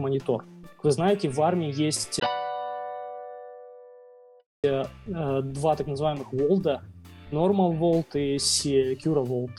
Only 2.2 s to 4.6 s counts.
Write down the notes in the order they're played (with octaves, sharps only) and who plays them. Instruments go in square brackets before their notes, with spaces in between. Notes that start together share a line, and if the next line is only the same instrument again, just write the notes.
[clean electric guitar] B4 D5 F#5 G5 B5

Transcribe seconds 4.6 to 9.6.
э, э два так называемых волда, Normal Vault и Secure Vault,